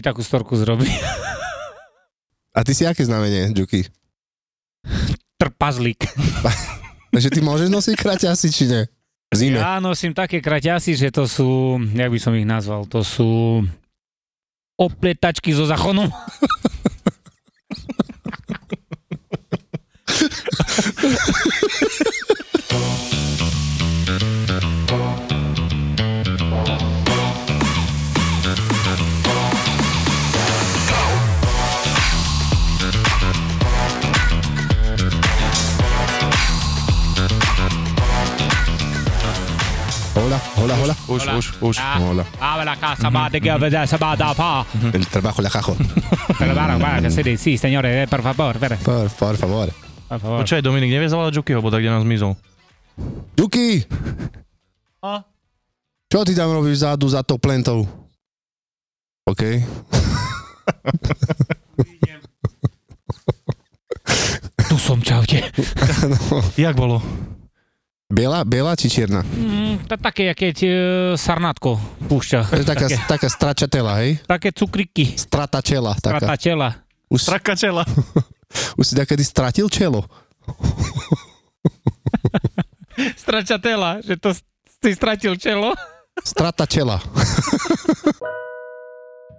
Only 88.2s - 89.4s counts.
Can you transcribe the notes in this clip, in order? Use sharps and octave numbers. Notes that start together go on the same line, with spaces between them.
B4 D#5 F#6